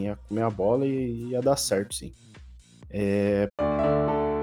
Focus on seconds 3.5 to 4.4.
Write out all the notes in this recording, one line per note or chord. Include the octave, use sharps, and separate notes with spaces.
D2 D5
E5
D3 D5
D3 A4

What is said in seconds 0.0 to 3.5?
Ia comer a bola e ia dar certo, sim. É...